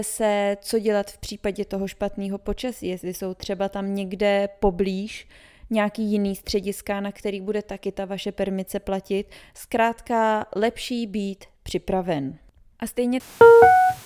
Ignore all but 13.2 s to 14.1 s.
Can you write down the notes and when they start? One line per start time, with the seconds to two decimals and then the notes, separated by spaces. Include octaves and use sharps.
13.41 A#4
13.62 F#5